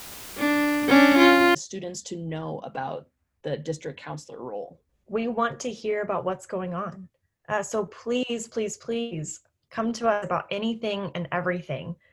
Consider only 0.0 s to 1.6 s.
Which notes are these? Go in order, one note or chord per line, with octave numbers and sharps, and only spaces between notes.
D4
C#4 D4
F4